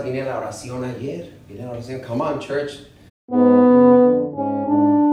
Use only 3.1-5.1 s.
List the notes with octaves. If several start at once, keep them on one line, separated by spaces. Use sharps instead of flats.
G#2 B3
F#2 C#3
F2 D3
G#2 C#4
G#2 D4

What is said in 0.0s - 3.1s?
vine a la oración ayer. Vine a la oración, come on church.